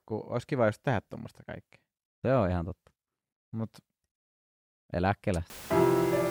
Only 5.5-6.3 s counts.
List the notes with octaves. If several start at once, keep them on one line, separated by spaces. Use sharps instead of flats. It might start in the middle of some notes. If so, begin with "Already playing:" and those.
F2 C3 E3 E5
D5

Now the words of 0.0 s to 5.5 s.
kun olisi kiva just tehdä tuommoista kaikkea. se on ihan totta. Mutta Eläkkeellä.